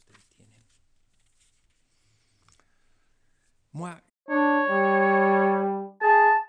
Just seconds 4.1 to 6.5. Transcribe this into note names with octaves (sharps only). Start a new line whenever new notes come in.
D4 C#5
G3
G#4 A5